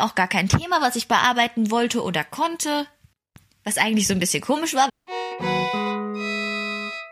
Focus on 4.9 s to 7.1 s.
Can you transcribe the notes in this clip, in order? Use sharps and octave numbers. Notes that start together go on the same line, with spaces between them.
F#4 A#4
D#2 F#3 B4 F#5
G#3
E5 D#6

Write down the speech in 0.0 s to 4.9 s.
auch gar kein Thema, was ich bearbeiten wollte oder konnte. Was eigentlich so ein bisschen komisch war,